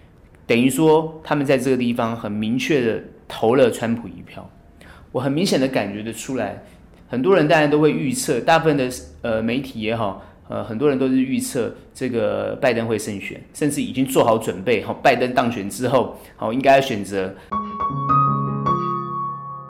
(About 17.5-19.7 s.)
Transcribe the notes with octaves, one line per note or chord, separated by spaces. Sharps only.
G#3 C#6
G#3
C#6
C#3
C#3 D#6
G#3
G#3
F3 C#6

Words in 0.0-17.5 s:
等于说他们在这个地方很明确的投了川普一票。我很明显的感觉得出来，很多人当然都会预测，大部分的呃媒体也好，呃很多人都是预测这个拜登会胜选，甚至已经做好准备，好，拜登当选之后，好应该选择